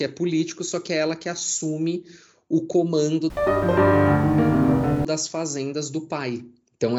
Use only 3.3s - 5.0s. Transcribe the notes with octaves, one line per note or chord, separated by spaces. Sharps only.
D5
G2 D#5
F3
C5
G2 D5
D3
D2
D#3
A#3
C3
F1
D3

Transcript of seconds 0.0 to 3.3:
é político, só que é ela que assume o comando